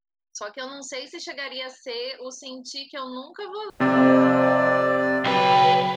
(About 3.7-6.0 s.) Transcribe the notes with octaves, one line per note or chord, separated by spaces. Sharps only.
F2 C3 C4 D5
B1 C#3 F#3 B4 G5